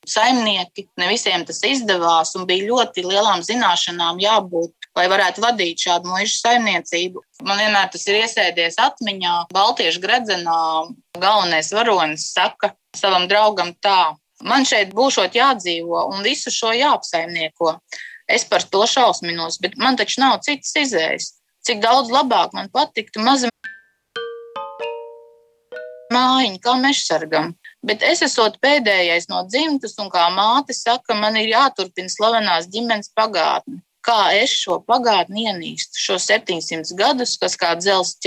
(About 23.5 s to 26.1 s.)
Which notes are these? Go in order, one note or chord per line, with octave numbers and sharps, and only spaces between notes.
G6 A6
A#4 D6 F#6 G6 G7
C#5 A5 C6 D#6
A#4 D5 A#5 D#7 F7
B4 D#5 F#6